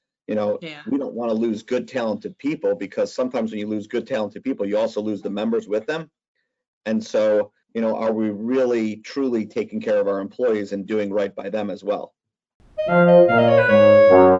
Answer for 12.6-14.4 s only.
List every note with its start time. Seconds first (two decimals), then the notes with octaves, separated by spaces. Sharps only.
12.78 D#5
12.88 F3 F5
13.07 D#5
13.28 A#2 F5
13.38 D#5
13.48 C#5
13.58 B4
13.68 G#2 C#5
14.08 F#2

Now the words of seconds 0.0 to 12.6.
You know, yeah. we don't want to lose good, talented people because sometimes when you lose good, talented people, you also lose the members with them. And so, you know, are we really truly taking care of our employees and doing right by them as well?